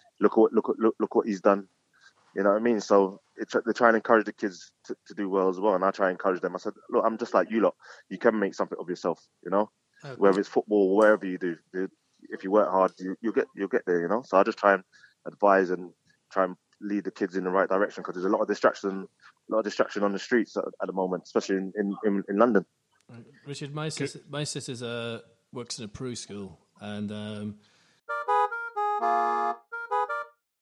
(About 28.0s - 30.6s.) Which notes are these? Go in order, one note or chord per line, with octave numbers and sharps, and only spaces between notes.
A#4 D5
G#4 B4
A#4
G#4
A#3 F4 G#4
A#4
G#4 B4
A#4 D5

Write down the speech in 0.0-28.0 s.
Look what look what- look look what he's done. You know what I mean? So it, they try and encourage the kids to, to do well as well, and I try and encourage them. I said, look, I'm just like you lot. You can make something of yourself. You know, whether it's football, wherever you do. If you work hard, you, you'll get you'll get there. You know. So I just try and advise and try and lead the kids in the right direction because there's a lot of distraction, a lot of distraction on the streets at, at the moment, especially in, in, in, in London. Richard, my sister, my sister's uh, works in a PRU school, and um,